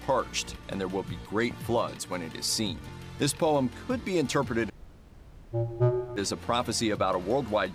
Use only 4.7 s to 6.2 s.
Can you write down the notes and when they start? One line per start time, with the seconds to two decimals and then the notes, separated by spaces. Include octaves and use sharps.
5.54 A#2
5.80 B2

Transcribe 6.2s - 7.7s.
as a prophecy about a worldwide